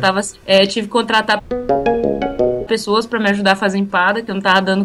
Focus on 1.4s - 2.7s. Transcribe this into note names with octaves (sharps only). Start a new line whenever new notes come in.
B3
C#3
A#3 G#5
C#2
C#4 F#5
B2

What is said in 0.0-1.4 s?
tava assim, é, tive que contratar